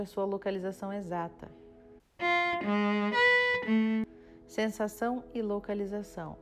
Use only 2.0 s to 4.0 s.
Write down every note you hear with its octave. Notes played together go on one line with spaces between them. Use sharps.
F4
G#3
B4
A3